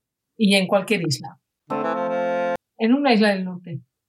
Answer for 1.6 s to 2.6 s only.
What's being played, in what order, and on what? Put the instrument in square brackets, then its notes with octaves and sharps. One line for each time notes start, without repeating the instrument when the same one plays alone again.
[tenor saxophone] D3 [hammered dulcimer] A3 C4
[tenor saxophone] E3
F3
F3